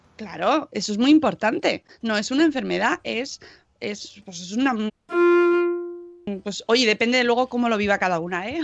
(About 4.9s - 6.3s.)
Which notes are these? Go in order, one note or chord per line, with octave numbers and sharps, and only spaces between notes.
F4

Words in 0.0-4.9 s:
Claro, eso es muy importante. No es una enfermedad, es es, pues es una.